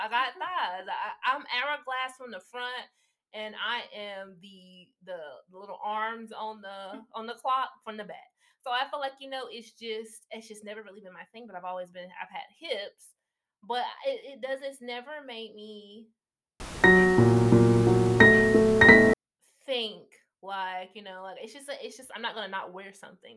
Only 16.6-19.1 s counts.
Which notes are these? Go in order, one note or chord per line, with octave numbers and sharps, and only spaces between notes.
F#3 A#6
A#2
A#2
F#3
A3 A#6
A3
A#6
A3 B6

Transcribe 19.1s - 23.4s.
think like you know like it's just it's just i'm not gonna not wear something